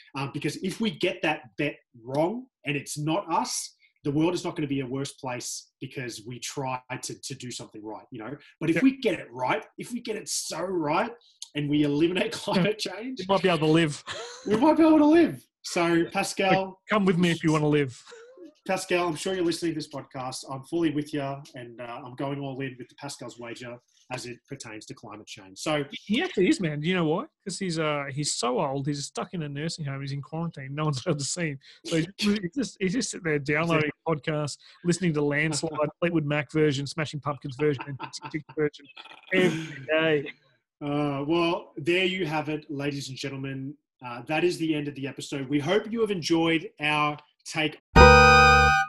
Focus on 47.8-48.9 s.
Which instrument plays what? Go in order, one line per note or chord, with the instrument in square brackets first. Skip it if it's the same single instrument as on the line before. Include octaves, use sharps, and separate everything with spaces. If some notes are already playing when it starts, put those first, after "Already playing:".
[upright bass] D2 [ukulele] A#4 B4 [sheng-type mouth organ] G5 F#6 [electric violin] D#6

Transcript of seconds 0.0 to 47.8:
Um, because if we get that bet wrong and it's not us, the world is not going to be a worse place because we try to, to do something right, you know. But if Yeah. we get it right, if we get it so right and we eliminate climate change, we might be able to live. we might be able to live. So Pascal, Come with me if you want to live. Pascal, I'm sure you're listening to this podcast. I'm fully with you, and uh, I'm going all in with the Pascal's wager as it pertains to climate change. So He actually is, man. Do you know why? Because he's uh he's so old. He's stuck in a nursing home. He's in quarantine. No one's allowed to see him. So he's just he's just sitting there downloading podcasts, listening to Landslide, Fleetwood Mac version, Smashing Pumpkins version, and version every day. Uh, well, there you have it, ladies and gentlemen. Uh, that is the end of the episode. We hope you have enjoyed our take